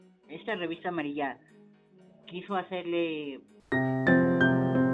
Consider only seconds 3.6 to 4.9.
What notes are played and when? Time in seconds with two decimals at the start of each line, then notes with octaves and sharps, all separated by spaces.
3.72 C3 A#6
4.06 F3 C4 A6
4.41 C3 G6
4.75 C4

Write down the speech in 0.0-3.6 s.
esta revista amarilla quiso hacerle